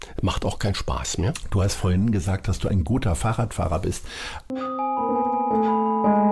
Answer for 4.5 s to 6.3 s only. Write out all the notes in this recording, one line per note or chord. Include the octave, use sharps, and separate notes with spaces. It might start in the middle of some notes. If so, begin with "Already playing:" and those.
Already playing: C4
D#6
G#5
A#3 B5
B3
A#3 G#5
G#5
A3 G#5
B5
B5
G#3 G#5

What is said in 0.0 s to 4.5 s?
Macht auch keinen Spaß mehr. Du hast vorhin gesagt, dass du ein guter Fahrradfahrer bist